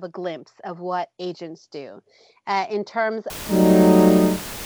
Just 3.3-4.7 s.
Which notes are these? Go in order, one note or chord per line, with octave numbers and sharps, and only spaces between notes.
F#3 G3 A3 D#4